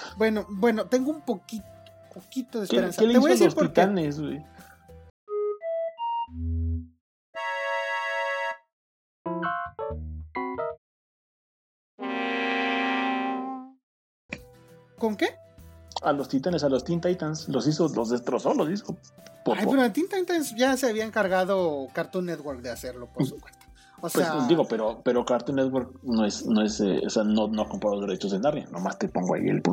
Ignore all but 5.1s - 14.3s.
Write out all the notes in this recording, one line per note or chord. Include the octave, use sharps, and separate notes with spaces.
G#4
E5
A#5
E2
C#5 E5 A#5
F3 E4
F5 C6 C#6 E6 F#6 G6
A4 C#5 D5
D#2
C4 F#4 B5 B6 C7
A#4 D#5 E5
F#3 G3 A#3 C4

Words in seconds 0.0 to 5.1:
Bueno, bueno, tengo un poquito, poquito de esperanza. ¿Qué, qué le Te voy a decir los por titanes, qué.